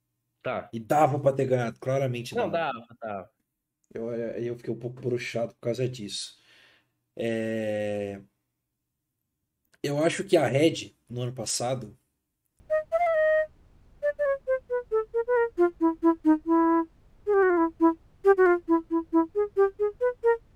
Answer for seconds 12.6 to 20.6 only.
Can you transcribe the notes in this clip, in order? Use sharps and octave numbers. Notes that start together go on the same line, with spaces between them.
D#5
E5
F5
E5
D#5
D5
D5
C#5
C5
B4
A4
A#4
B4
A#4
F4
E4
E4
D#4
E4
G#4
G4
F#4
F4
E4
E4
G4
F#4
F4
E4
E4
E4
G#4
G4
G#4
B4
A#4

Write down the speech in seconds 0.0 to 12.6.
Tá. E dava pra ter ganhado, claramente Não, dava. dava, dava. Eu, eu fiquei um pouco broxado por causa disso. É, Eu acho que a Red, no ano passado,